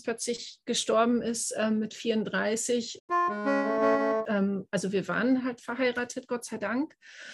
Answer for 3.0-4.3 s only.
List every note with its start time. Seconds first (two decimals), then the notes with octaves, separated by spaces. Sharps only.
3.10 F4
3.28 G#3
3.45 C#4
3.64 A3
3.81 C#4
3.98 A3